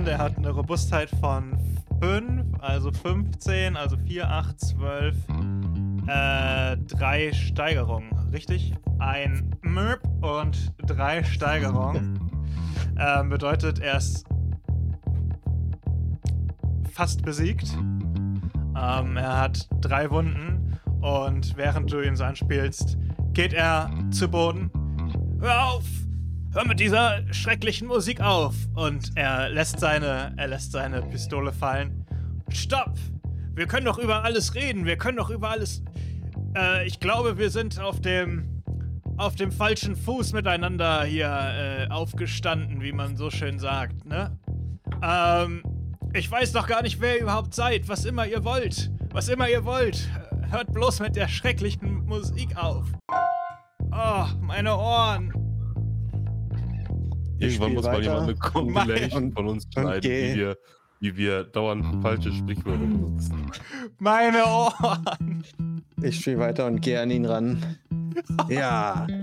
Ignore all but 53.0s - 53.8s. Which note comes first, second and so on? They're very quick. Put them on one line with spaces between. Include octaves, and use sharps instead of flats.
C6 F#5 F5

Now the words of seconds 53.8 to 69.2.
Oh, meine Ohren. Ich Irgendwann muss mal weiter. jemand eine Compilation von uns schneiden, geh. wie wir, wie wir dauernd falsche Sprichwörter benutzen. Meine Ohren. Ich spiele weiter und gehe an ihn ran. Ja,